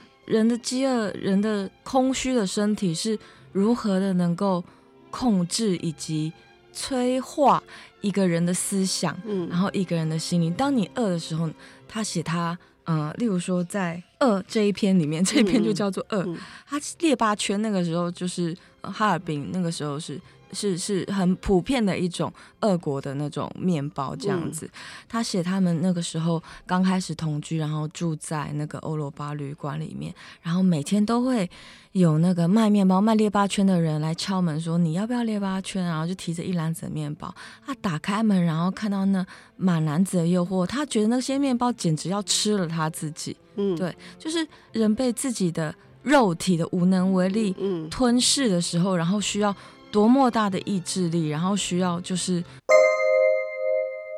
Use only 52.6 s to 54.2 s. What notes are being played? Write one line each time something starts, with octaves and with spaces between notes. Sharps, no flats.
C5 D#5 C7